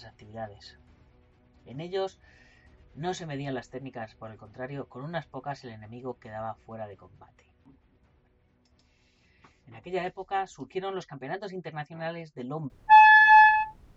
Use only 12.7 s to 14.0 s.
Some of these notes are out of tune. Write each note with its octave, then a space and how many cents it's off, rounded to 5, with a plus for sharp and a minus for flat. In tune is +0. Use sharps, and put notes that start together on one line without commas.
A5 -40